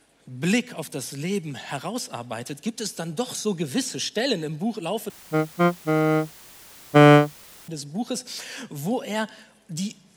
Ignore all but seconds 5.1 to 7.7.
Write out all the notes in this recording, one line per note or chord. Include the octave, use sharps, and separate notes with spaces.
D#3
F3
D#3
D3